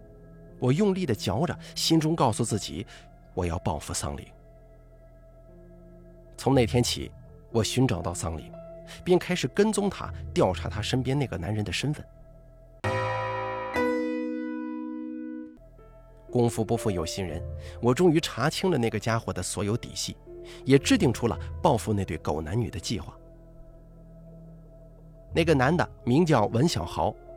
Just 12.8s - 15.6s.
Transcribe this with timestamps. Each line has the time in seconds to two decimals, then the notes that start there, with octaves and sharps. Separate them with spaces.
12.84 A1 C5 B5
13.74 B3 D#4 B4 B6